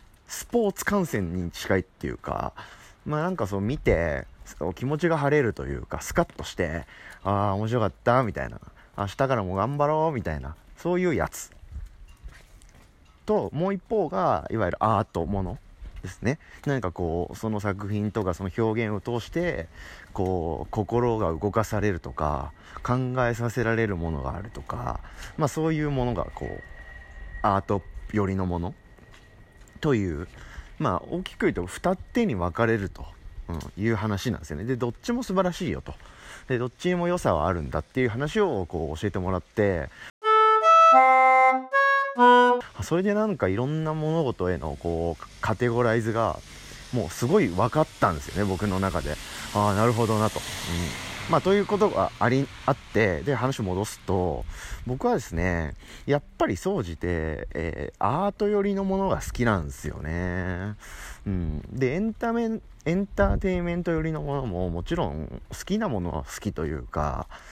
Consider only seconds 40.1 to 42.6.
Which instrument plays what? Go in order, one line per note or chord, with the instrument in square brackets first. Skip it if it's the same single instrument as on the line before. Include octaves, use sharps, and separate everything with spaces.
[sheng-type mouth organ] A4
E5
C4
C#5
B3